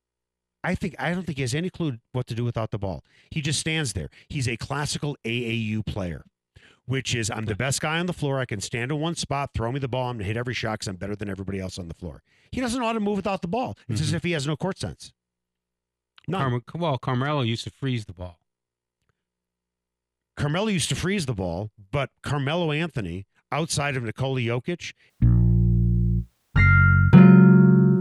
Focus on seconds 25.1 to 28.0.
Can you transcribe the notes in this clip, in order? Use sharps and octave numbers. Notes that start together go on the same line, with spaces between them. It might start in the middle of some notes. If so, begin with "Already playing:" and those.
A#1
F#1 F6 A#6 C7
C#3 F#3 G#3 F4